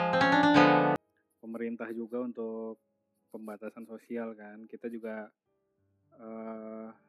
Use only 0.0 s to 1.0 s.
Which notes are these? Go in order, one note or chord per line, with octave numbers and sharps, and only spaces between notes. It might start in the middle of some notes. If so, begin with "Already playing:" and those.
Already playing: F3 G#3
C4
C#4
D4
D4
D3 F3 G#3 B3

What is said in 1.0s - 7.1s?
pemerintah juga untuk pembatasan sosial kan kita juga eh,